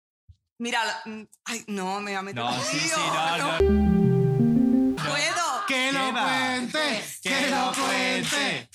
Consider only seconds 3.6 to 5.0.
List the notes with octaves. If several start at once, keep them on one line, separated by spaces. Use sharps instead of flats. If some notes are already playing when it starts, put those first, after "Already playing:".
Already playing: D2 G4
G#3
F3
C3
D#3
A#3
C4
C4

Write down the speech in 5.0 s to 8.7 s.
no. puedo. ¡Que lo ¿Qué va? cuente! ¡Que lo cuente!